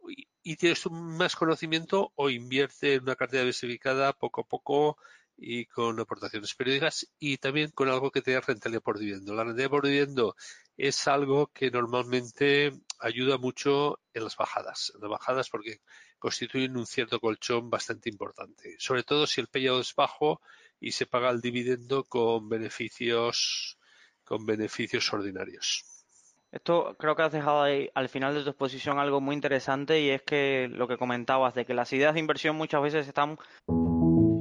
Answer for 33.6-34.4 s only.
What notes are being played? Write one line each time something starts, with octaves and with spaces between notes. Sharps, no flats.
E2
E2
E3
A2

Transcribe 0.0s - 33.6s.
y tienes más conocimiento o invierte en una cartera diversificada poco a poco y con aportaciones periódicas y también con algo que te dé rentabilidad por dividendo. La rentabilidad por dividendo es algo que normalmente ayuda mucho en las bajadas, en las bajadas porque constituyen un cierto colchón bastante importante, sobre todo si el payout es bajo y se paga el dividendo con beneficios con beneficios ordinarios. Esto creo que has dejado ahí al final de tu exposición algo muy interesante y es que lo que comentabas de que las ideas de inversión muchas veces están